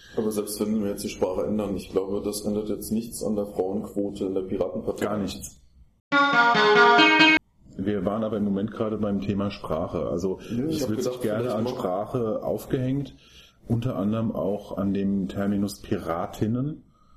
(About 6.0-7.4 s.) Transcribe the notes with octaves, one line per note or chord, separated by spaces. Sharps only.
C#4
A#3
G#3
A#3
D#4
D#4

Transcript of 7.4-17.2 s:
Wir waren aber im Moment gerade beim Thema Sprache. Also es wird sich gerne an Sprache aufgehängt unter anderem auch an dem Terminus Piratinnen,